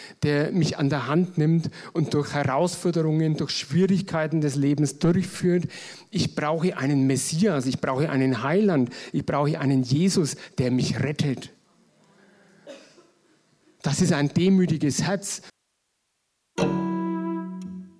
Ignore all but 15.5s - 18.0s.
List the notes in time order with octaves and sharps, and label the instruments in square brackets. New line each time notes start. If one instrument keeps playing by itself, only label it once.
[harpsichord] D3 C#4 A#4 [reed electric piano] F#3 [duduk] E4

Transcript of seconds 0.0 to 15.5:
der mich an der Hand nimmt und durch Herausforderungen, durch Schwierigkeiten des Lebens durchführt. Ich brauche einen Messias, ich brauche einen Heiland, ich brauche einen Jesus, der mich rettet. Das ist ein demütiges Herz.